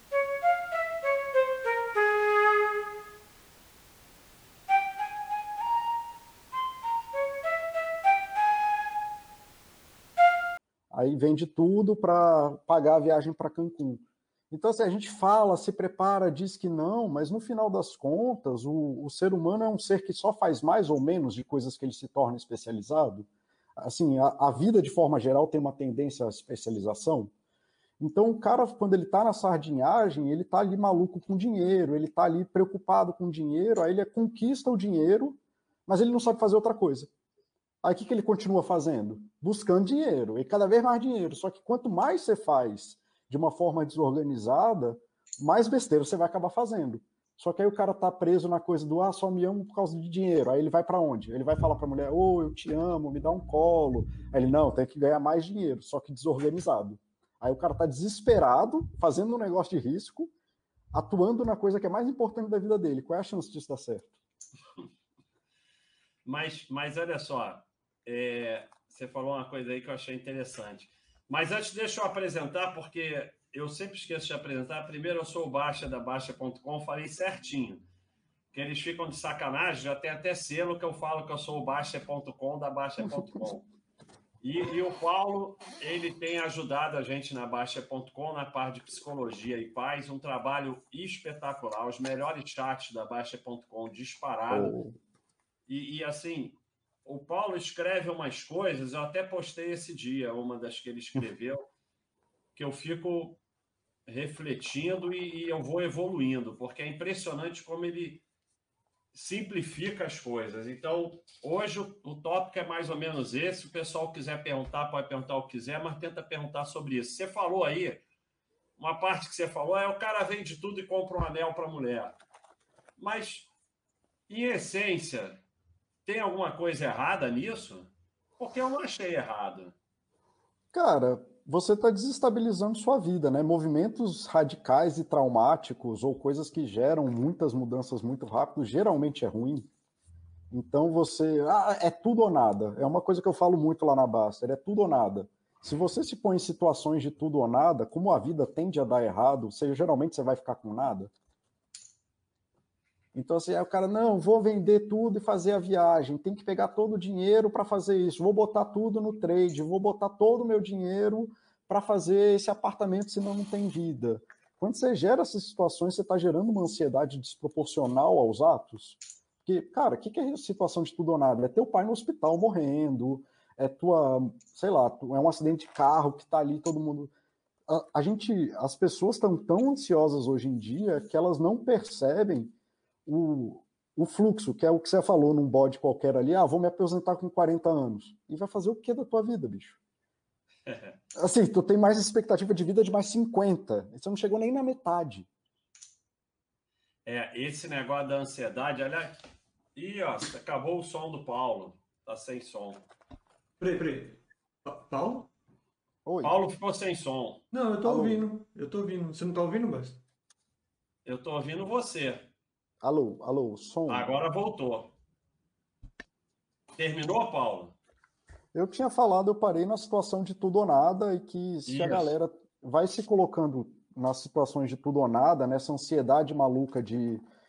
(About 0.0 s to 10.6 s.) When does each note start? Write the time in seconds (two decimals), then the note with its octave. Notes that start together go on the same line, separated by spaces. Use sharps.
0.12 C#5
0.42 F5
0.72 E5
1.03 C#5
1.34 C5
1.65 A#4
1.95 G#4
4.69 G5
4.99 G#5
5.30 G#5
5.57 G#5
5.61 A#5
6.53 C6
6.83 A#5
7.13 C#5
7.44 E5
7.74 E5
8.04 G5
8.36 G#5
10.17 F5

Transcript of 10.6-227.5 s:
Aí vende tudo para pagar a viagem para Cancún. Então, assim, a gente fala, se prepara, diz que não, mas no final das contas, o, o, ser humano é um ser que só faz mais ou menos de coisas que ele se torna especializado. Assim, a, a vida, de forma geral, tem uma tendência à especialização. Então, o cara, quando ele está na sardinhagem, ele está ali maluco com dinheiro, ele está ali preocupado com dinheiro, aí ele conquista o dinheiro, mas ele não sabe fazer outra coisa. Aí o que, que ele continua fazendo? Buscando dinheiro, e cada vez mais dinheiro. Só que quanto mais você faz de uma forma desorganizada, mais besteira você vai acabar fazendo. Só que aí o cara tá preso na coisa do ah, só me amo por causa de dinheiro. Aí ele vai para onde? Ele vai falar para a mulher: "Ô, oh, eu te amo, me dá um colo". Aí ele: "Não, tem que ganhar mais dinheiro", só que desorganizado. Aí o cara tá desesperado, fazendo um negócio de risco, atuando na coisa que é mais importante da vida dele. Qual é a chance disso dar certo? Mas, mas olha só, é, você falou uma coisa aí que eu achei interessante. Mas antes, deixa eu apresentar, porque eu sempre esqueço de apresentar. Primeiro, eu sou o Baixa da Baixa.com, falei certinho. Que eles ficam de sacanagem, já tem até selo que eu falo que eu sou o Baixa.com da Baixa.com. E, e, o Paulo, ele tem ajudado a gente na Baixa.com na parte de psicologia e paz, um trabalho espetacular, os melhores chats da Baixa.com disparado. Oh. E, e, assim, o Paulo escreve umas coisas, eu até postei esse dia, uma das que ele escreveu, que eu fico refletindo e, e eu vou evoluindo, porque é impressionante como ele simplifica as coisas. Então, hoje o, o tópico é mais ou menos esse. Se o pessoal quiser perguntar, pode perguntar o que quiser, mas tenta perguntar sobre isso. Você falou aí, uma parte que você falou é o cara vende tudo e compra um anel para a mulher. Mas, em essência, tem alguma coisa errada nisso? Porque eu não achei errado. Cara, você está desestabilizando sua vida, né? Movimentos radicais e traumáticos ou coisas que geram muitas mudanças muito rápido, geralmente é ruim. Então você. Ah, é tudo ou nada. É uma coisa que eu falo muito lá na Baster: é tudo ou nada. Se você se põe em situações de tudo ou nada, como a vida tende a dar errado, você, geralmente você vai ficar com nada. Então, assim, aí o cara, não, vou vender tudo e fazer a viagem, tem que pegar todo o dinheiro para fazer isso, vou botar tudo no trade, vou botar todo o meu dinheiro para fazer esse apartamento, senão não tem vida. Quando você gera essas situações, você está gerando uma ansiedade desproporcional aos atos. Porque, cara, o que, que é situação de tudo ou nada? É teu pai no hospital morrendo, é tua, sei lá, é um acidente de carro que está ali, todo mundo. A, gente, as pessoas estão tão ansiosas hoje em dia que elas não percebem o, o fluxo, que é o que você falou num bode qualquer ali, ah, vou me aposentar com 40 anos. E vai fazer o que da tua vida, bicho? Assim, tu tem mais expectativa de vida de mais 50. Você não chegou nem na metade. É, esse negócio da ansiedade, aliás. Ih, ó, acabou o som do Paulo. Tá sem som. Peraí, peraí. Paulo? Oi. Paulo ficou sem som. Não, eu tô Alô. ouvindo. Eu tô ouvindo. Você não tá ouvindo, Bas? Eu tô ouvindo você. Alô, alô, som. Agora voltou. Terminou, Paulo? Eu tinha falado, eu parei na situação de tudo ou nada e que se Isso. a galera vai se colocando nas situações de tudo ou nada, nessa ansiedade maluca de.